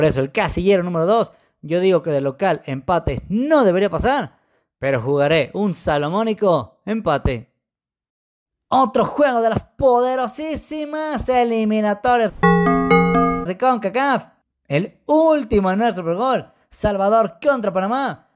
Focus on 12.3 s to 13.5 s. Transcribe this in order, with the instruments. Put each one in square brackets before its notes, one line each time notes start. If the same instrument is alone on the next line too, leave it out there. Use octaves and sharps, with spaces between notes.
[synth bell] F3 G#4
C4
F3 A#4
C4